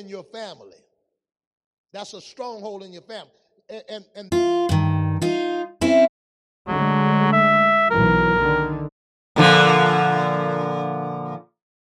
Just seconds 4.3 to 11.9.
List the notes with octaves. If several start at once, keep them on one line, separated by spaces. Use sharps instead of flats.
F4
G2 D#3
D#4 F4
C4 C#4 E4
D3 F#3 G#3 A3
E5
B1 E3 F#3 A#4
D3 D#3
A#2 D3 F3